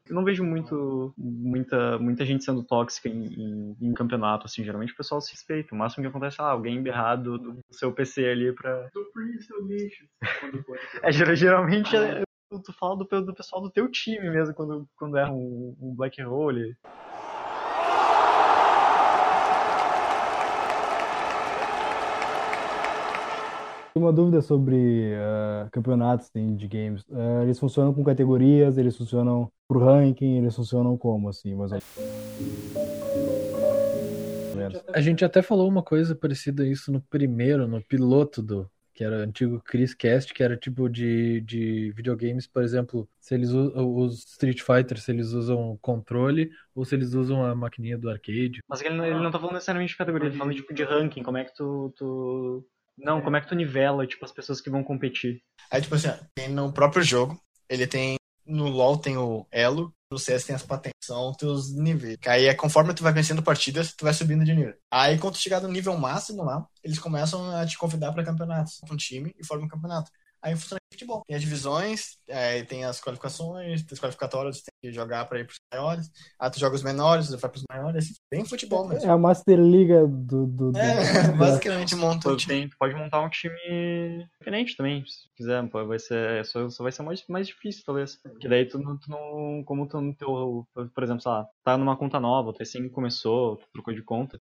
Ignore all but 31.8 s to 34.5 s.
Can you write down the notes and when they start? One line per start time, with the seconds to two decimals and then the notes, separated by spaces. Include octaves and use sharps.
31.97 A1 C5
32.36 G2 D#3 G#3 C#4
32.75 A1 D5
33.02 C#5
33.15 G2 D#3 G#3 C#4
33.28 C5
33.54 A1 C#5
33.62 D5
33.71 C#5
33.92 A2 E3 G#3